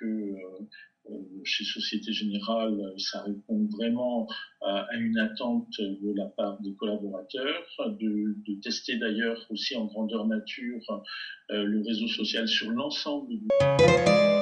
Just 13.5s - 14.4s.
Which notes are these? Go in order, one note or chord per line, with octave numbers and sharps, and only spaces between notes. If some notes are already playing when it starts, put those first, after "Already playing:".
Already playing: C#5
C#3
B4
F3 C5
C#5
G#3 D5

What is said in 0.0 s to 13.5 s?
euh, euh, chez Société Générale, ça répond vraiment à, une attente de la part des collaborateurs, de, tester d'ailleurs aussi en grandeur nature le réseau social sur l'ensemble du